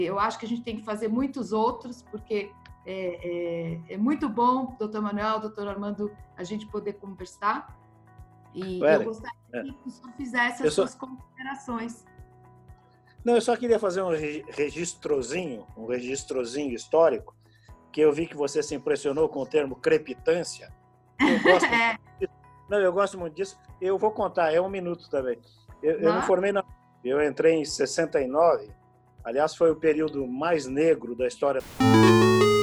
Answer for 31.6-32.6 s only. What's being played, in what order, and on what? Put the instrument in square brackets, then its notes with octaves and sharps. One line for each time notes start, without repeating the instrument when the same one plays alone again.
[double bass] A2 [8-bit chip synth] C4
[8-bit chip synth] E4
F#4
F4
F#4
G#4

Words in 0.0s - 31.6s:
eu acho que a gente tem que fazer muitos outros, porque é, é, é, muito bom, doutor Manuel, doutor Armando, a gente poder conversar. E eu gostaria é. que o senhor fizesse as só... suas considerações. Não, eu só queria fazer um registrozinho, um registrozinho histórico, que eu vi que você se impressionou com o termo crepitância. Eu gosto é. Não, eu gosto muito disso. Eu vou contar, é um minuto também. Eu, eu me formei na... Eu entrei em 69 Aliás, foi o período mais negro da história